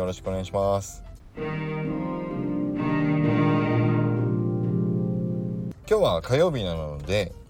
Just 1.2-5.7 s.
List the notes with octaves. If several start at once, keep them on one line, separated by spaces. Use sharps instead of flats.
D#3 G3 C4 D#4 A#4
F3 G3 C4 D#4 A#4
C3 G3 A#3 D4 G4
C3 D#3 G3 A#3 D4 G4
A#2 D#3 G#3 D4 F4 A#4
A#2 G#3 D4 F4 A#4
C3 F3 G#3 C4 G4
C3 F3 G#3 C4 G4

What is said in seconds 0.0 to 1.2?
よろしくお願いします。